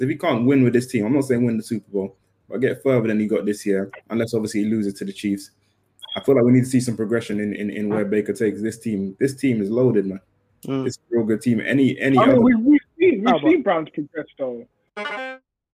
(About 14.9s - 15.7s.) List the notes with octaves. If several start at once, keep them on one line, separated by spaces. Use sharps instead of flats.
G#3
D4
G#3
C4